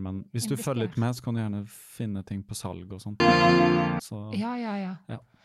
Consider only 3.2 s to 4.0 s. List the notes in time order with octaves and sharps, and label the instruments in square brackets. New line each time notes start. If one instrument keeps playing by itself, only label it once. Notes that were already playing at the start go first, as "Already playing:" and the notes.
Already playing: [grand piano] F2 D3 A#3 [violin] F4
[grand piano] F3
F2
D3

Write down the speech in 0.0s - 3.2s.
Men hvis du følger litt med, så kan du gjerne finne ting på salg og sånt.